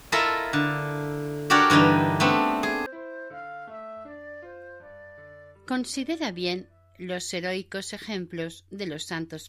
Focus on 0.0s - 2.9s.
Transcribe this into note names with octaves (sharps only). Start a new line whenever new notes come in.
E4 F4 A4 A#4 D#5 E5
D3
D4 F#4 G4 A#4 C#5 D5
G2 D3 E3 D#4 D#5
A3 B3 C4 D4
G#4